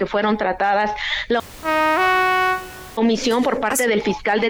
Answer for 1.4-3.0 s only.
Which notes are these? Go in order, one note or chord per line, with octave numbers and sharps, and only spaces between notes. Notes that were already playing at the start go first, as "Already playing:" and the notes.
D#4
F#4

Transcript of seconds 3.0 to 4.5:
omisión por parte del fiscal de